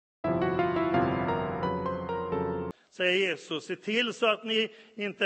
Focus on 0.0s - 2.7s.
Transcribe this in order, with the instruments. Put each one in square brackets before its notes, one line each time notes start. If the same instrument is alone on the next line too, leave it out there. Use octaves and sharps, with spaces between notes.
[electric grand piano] G1 F2 C3 F3 E4 E5
F#4 F#5
F4 F5
E4 E5
G1 F2 C3 F3 F4 F5
A#4 A#5
F2 C#3 F#3 B4 B5
C5 C6
A#4 A#5
F2 C#3 F#3 A4 A5